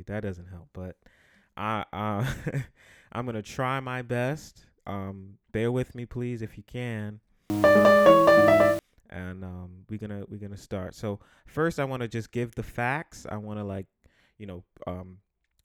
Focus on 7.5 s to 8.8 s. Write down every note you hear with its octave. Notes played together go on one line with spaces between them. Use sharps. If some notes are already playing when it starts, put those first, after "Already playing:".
Already playing: G#2
D5
G#3
D5
E3 C#5
D5
G#2
E5
D5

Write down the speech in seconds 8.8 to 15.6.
and um, we're gonna we're gonna start. So first, I want to just give the facts. I want to like, you know, um,